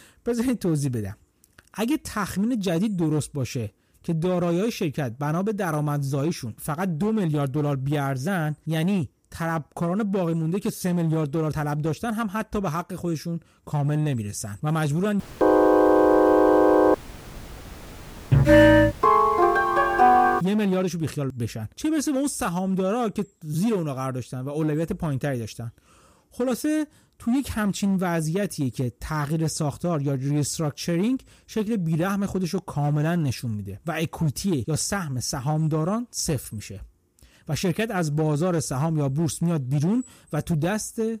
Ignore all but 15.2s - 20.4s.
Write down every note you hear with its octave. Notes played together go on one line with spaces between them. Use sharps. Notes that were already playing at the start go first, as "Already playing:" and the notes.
D#4 F#4 G#4 B4 C5
C#2 A#2 C#3
A1 D#4 D5
A3 G#4 C6
F4 G4
G5
C#5 G5
B3 G4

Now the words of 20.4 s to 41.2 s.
یه میلیاردشو بیخیال بشن. چه برسه به اون سهامدارا که زیر اونا قرار داشتن و اولویت پایینتری داشتن. خلاصه تو یک همچین وضعیتیه که تغییر ساختار یا restructuring شکل بیرحم خودش رو کاملا نشون میده و equity یا سهم سهامداران صفر میشه و شرکت از بازار سهام یا بورس میاد بیرون و تو دست